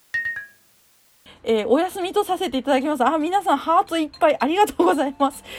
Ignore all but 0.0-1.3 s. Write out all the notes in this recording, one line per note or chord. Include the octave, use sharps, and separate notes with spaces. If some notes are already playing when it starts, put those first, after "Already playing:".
A#6
A#6
G#6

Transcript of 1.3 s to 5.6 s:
えー、お休みとさせていただきます。あ、皆さんハートいっぱいありがとうございます。